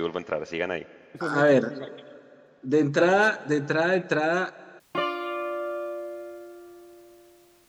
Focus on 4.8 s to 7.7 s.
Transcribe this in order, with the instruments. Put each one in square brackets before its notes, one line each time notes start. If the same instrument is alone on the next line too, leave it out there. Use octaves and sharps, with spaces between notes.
[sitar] F4 D5